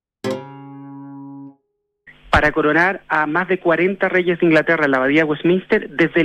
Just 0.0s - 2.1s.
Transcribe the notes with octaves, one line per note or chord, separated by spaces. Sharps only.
C3
C#3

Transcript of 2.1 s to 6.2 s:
para coronar a más de 40 reyes de Inglaterra en la abadía de Westminster desde